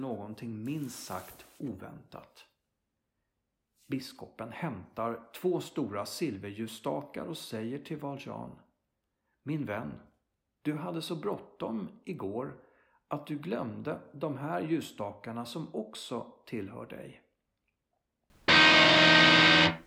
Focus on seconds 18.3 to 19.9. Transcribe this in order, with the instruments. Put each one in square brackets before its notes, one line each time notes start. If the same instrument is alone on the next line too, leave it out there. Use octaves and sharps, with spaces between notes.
[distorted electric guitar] E2 D#4